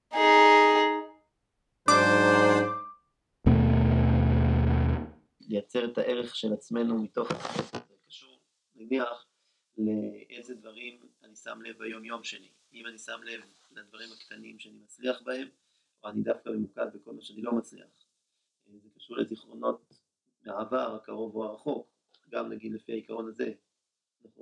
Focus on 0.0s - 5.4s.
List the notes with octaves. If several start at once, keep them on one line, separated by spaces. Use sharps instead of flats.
D#4 G#4
G#2 F#3 D4 C5 D6
D#2 B2 A3 B3